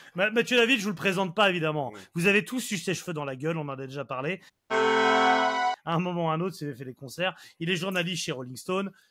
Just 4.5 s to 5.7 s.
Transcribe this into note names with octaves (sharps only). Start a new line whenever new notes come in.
C3 A3 F#5 B5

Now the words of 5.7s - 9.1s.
À un moment ou à un autre, s'il avait fait des concerts. Il est journaliste chez Rolling Stone.